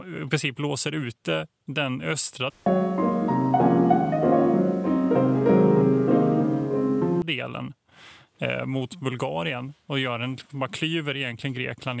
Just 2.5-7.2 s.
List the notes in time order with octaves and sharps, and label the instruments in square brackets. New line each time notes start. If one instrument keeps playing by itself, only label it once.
[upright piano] F#3 C#5
A#3 D#4 C6
C3 A#5
F#5
F3 A#3 C#4 G#5
D#3 F#5
D#5
A#3 C#4 F4 C5
C#5
F#3
C4 D#4
A#4
C3 C5
G#4
D#3 F#3 A#4
C3 G#4
D#3 A#3 D#4 C5
C#3
G#3 C4
F3